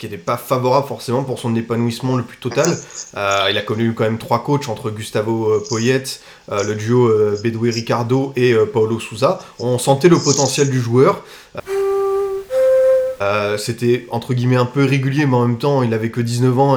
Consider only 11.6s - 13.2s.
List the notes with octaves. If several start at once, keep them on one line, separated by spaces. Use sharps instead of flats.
G4
C5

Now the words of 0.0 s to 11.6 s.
qui n'était pas favorable forcément pour son épanouissement le plus total. il a connu quand même trois coachs entre Gustavo Poyet, le duo Bedoui Ricardo et Paulo Souza. On sentait le potentiel du joueur.